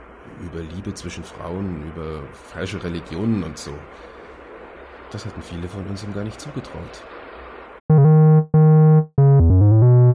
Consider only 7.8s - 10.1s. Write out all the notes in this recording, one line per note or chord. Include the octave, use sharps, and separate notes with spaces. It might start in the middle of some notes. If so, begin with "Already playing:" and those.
D#3
C#3
D#3
D#3
C#3
E2
F#2
G#2
A2
B2